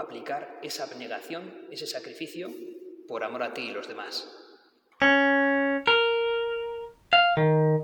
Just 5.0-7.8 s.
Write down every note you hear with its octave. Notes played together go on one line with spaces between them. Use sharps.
C#4
A#4
F5
D#3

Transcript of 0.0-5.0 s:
aplicar esa abnegación, ese sacrificio, por amor a ti y los demás.